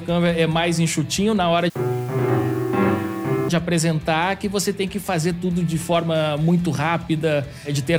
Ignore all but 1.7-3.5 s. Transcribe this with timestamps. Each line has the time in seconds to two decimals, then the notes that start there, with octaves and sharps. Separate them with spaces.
1.76 B2
2.08 C3
2.18 B2
2.28 A2
2.73 G2
2.82 A2
3.24 C3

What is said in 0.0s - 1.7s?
Canva é mais enxutinho na hora